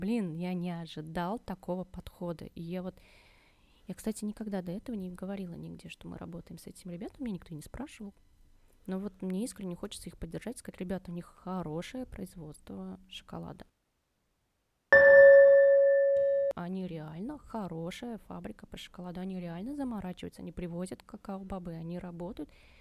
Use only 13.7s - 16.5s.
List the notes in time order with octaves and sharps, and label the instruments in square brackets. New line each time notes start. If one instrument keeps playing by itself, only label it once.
[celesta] C#5 [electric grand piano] A6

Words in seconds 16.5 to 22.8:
Они реально хорошая фабрика по шоколаду. Они реально заморачиваются, они привозят какао-бобы, они работают,